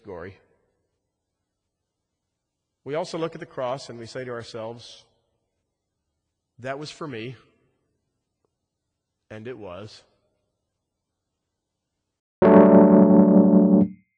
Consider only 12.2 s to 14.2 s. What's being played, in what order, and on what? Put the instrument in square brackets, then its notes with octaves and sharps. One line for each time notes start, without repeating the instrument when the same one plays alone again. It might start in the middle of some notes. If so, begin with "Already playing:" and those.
[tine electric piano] F#3 G3 A3 D4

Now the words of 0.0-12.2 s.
gory. We also look at the cross and we say to ourselves, that was for me. And it was.